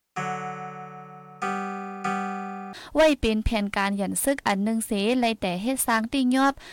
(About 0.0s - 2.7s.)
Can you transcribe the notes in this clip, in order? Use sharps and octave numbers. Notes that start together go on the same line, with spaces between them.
D3 F#3
G3 B3
G3 B3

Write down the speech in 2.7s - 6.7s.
ไว้เป็นแผนการยันซึกอันหนึ่งเสไลแต่เฮ็ดสร้างติงยอบ